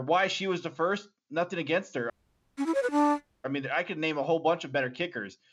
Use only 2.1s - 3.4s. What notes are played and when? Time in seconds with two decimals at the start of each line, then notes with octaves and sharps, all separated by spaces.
2.58 C#4
2.66 E4
2.74 C#5
2.83 B4
2.91 D4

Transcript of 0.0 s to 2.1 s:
Why she was the first? Nothing against her.